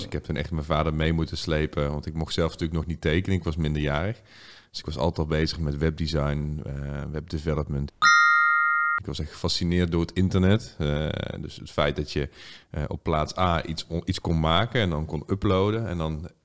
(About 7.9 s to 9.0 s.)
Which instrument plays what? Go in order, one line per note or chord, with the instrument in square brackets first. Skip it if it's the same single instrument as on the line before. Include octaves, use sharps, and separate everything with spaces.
[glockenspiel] D#6 F6 A#6 C7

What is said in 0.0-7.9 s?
ik heb toen echt mijn vader mee moeten slepen. Want ik mocht zelf natuurlijk nog niet tekenen. Ik was minderjarig. Dus ik was altijd al bezig met webdesign, uh, webdevelopment.